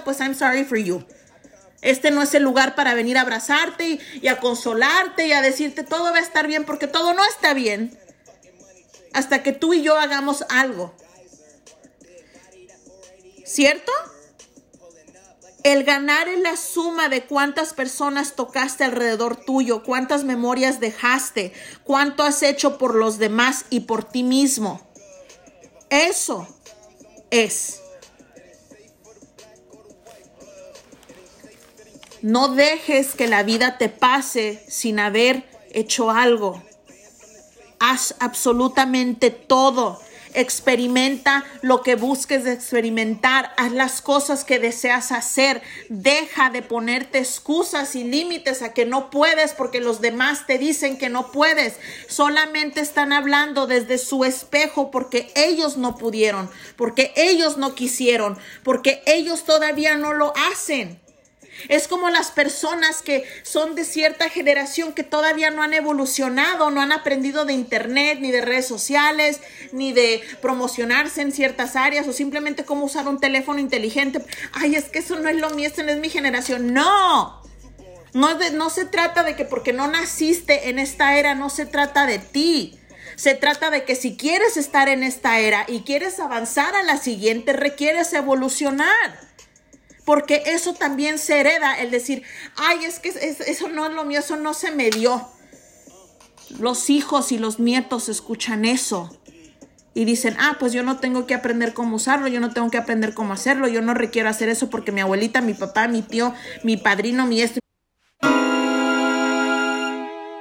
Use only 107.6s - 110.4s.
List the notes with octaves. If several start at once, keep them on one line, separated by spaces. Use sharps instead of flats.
C4 C#4 D#4 E4 G#4 B4 F6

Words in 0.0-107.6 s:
pues I'm sorry for you. Este no es el lugar para venir a abrazarte y, a consolarte y a decirte todo va a estar bien porque todo no está bien hasta que tú y yo hagamos algo. ¿Cierto? El ganar es la suma de cuántas personas tocaste alrededor tuyo, cuántas memorias dejaste, cuánto has hecho por los demás y por ti mismo. Eso es. No dejes que la vida te pase sin haber hecho algo. Haz absolutamente todo Experimenta lo que busques de experimentar. Haz las cosas que deseas hacer. Deja de ponerte excusas y límites a que no puedes porque los demás te dicen que no puedes. Solamente están hablando desde su espejo porque ellos no pudieron, porque ellos no quisieron, porque ellos todavía no lo hacen. Es como las personas que son de cierta generación que todavía no han evolucionado, no han aprendido de internet, ni de redes sociales, ni de promocionarse en ciertas áreas o simplemente cómo usar un teléfono inteligente. Ay, es que eso no es lo mío, esta no es mi generación. No. No, no se trata de que porque no naciste en esta era, no se trata de ti. Se trata de que si quieres estar en esta era y quieres avanzar a la siguiente, requieres evolucionar porque eso también se hereda, el decir, ay, es que eso no es lo mío, eso no se me dio. Los hijos y los nietos escuchan eso y dicen, ah, pues yo no tengo que aprender cómo usarlo, yo no tengo que aprender cómo hacerlo, yo no requiero hacer eso porque mi abuelita, mi papá, mi tío, mi padrino, mi esto